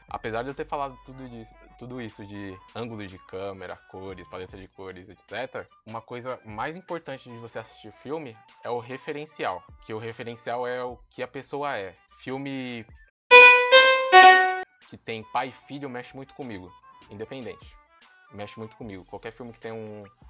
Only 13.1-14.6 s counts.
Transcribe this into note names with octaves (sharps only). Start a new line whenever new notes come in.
B4
C5
F#4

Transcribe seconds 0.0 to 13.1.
Apesar de eu ter falado tudo, disso, tudo isso de ângulo de câmera, cores, paleta de cores, etc., uma coisa mais importante de você assistir filme é o referencial. Que o referencial é o que a pessoa é. Filme